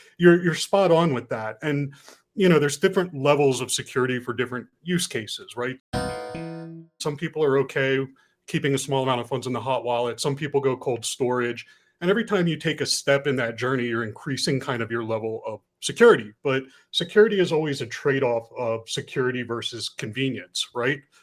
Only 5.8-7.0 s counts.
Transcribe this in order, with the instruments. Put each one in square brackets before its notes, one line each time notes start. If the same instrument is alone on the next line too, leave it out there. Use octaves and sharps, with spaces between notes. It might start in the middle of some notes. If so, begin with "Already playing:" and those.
[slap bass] E1 C2 G2 [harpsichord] B3 D#4 F4
[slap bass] A2
E3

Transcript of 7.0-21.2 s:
Some people are okay keeping a small amount of funds in the hot wallet. Some people go cold storage, and every time you take a step in that journey, you're increasing kind of your level of security. But security is always a trade off of security versus convenience, right?